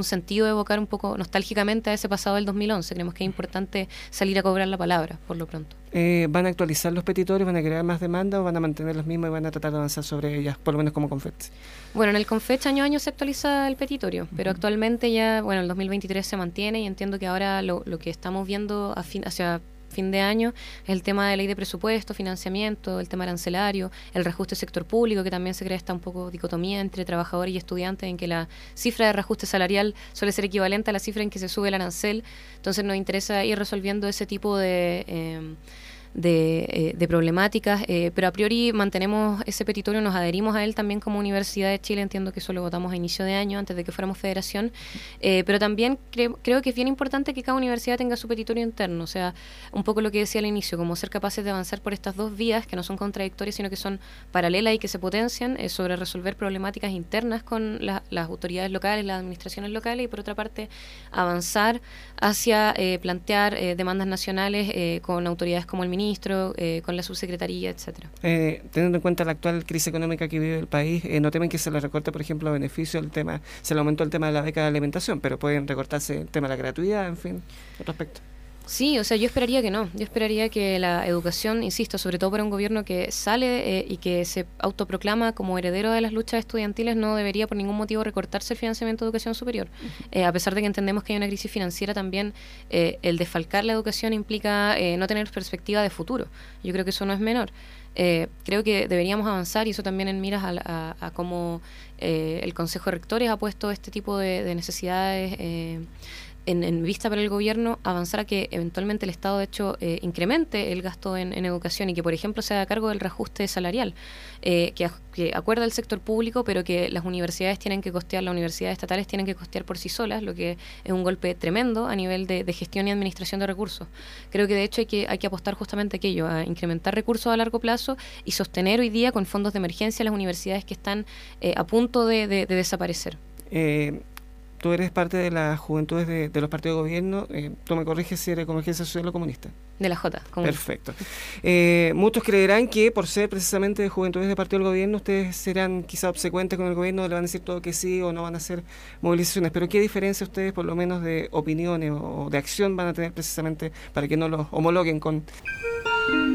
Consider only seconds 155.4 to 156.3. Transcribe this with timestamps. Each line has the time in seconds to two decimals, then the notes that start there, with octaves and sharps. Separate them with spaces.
155.45 G6 D7 D#7
155.63 A#4
155.85 A4 A#5 F6
156.08 C4 D#4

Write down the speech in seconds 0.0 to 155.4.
sentido evocar un poco nostálgicamente a ese pasado del 2011. Creemos que es importante salir a cobrar la palabra, por lo pronto. Eh, ¿Van a actualizar los petitorios, van a crear más demanda o van a mantener los mismos y van a tratar de avanzar sobre ellas, por lo menos como Confet? Bueno, en el Confet año a año se actualiza el petitorio, pero actualmente ya, bueno, el 2023 se mantiene y entiendo que ahora lo, lo que estamos viendo a fin, hacia fin de año, el tema de ley de presupuesto, financiamiento, el tema arancelario, el reajuste sector público, que también se crea esta un poco dicotomía entre trabajadores y estudiantes, en que la cifra de reajuste salarial suele ser equivalente a la cifra en que se sube el arancel. Entonces nos interesa ir resolviendo ese tipo de... Eh, de, eh, de problemáticas, eh, pero a priori mantenemos ese petitorio, nos adherimos a él también como Universidad de Chile, entiendo que eso lo votamos a inicio de año, antes de que fuéramos federación, eh, pero también creo que es bien importante que cada universidad tenga su petitorio interno, o sea, un poco lo que decía al inicio, como ser capaces de avanzar por estas dos vías, que no son contradictorias, sino que son paralelas y que se potencian sobre resolver problemáticas internas con las autoridades locales, las administraciones locales, y por otra parte, avanzar hacia plantear demandas nacionales con autoridades como el ministro, eh, con la subsecretaría, etcétera. Eh, teniendo en cuenta la actual crisis económica que vive el país, eh, no temen que se le recorte, por ejemplo, beneficio el tema, se le aumentó el tema de la beca de alimentación, pero pueden recortarse el tema de la gratuidad, en fin, otro aspecto. Sí, o sea, yo esperaría que no. Yo esperaría que la educación, insisto, sobre todo para un gobierno que sale y que se autoproclama como heredero de las luchas estudiantiles, no debería por ningún motivo recortarse el financiamiento de educación superior. a pesar de que entendemos que hay una crisis financiera también, el desfalcar la educación implica no tener perspectiva de futuro. Yo creo que eso no es menor. creo que deberíamos avanzar y eso también en miras a, cómo el Consejo de Rectores ha puesto este tipo de, de necesidades en, vista para el gobierno avanzar a que eventualmente el Estado, de hecho, eh, incremente el gasto en, educación y que, por ejemplo, se haga cargo del reajuste salarial, eh, que, acuerda el sector público, pero que las universidades tienen que costear, las universidades estatales tienen que costear por sí solas, lo que es un golpe tremendo a nivel de, gestión y administración de recursos. Creo que, de hecho, hay que, hay que apostar justamente a aquello, a incrementar recursos a largo plazo y sostener hoy día con fondos de emergencia las universidades que están eh, a punto de, de desaparecer. Eh, tú eres parte de las juventudes de, los partidos de gobierno. Eh, tú me corriges si eres Convergencia Social o Comunista. De la J. Perfecto. Eh, muchos creerán que por ser precisamente de juventudes de partido del gobierno, ustedes serán quizá obsecuentes con el gobierno, le van a decir todo que sí o no van a hacer movilizaciones. Pero ¿qué diferencia ustedes, por lo menos, de opiniones o de acción van a tener precisamente para que no los homologuen con,